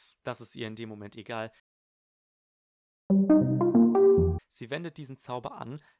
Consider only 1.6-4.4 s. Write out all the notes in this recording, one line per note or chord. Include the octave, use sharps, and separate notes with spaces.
G3
D#4
C3
F4
A#3
G4
F2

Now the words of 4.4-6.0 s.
Sie wendet diesen Zauber an